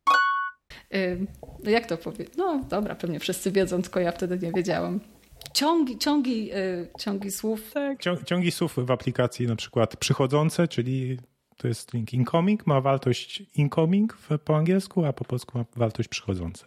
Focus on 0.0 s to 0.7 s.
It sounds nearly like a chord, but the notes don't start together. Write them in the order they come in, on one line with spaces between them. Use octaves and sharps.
C#6 D#6 F#6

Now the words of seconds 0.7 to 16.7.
yy, jak to powiedzieć? No dobra, pewnie wszyscy wiedzą, tylko ja wtedy nie wiedziałam ciągi, ciągi, y, ciągi słów. Tak. Ciągi słów w aplikacji na przykład przychodzące, czyli to jest string incoming, ma wartość incoming po angielsku, a po polsku ma wartość przychodzące.